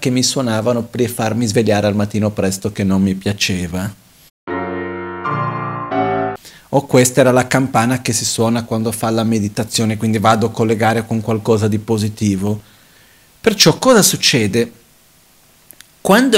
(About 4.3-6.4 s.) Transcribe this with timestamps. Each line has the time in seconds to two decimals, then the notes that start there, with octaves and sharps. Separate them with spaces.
4.47 F#2 F4 A4 A#6
5.24 A#1 D3 C6 D6 F6
5.91 A1 C#4 G4 E5 F#5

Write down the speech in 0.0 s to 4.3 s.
che mi suonavano per farmi svegliare al mattino presto che non mi piaceva.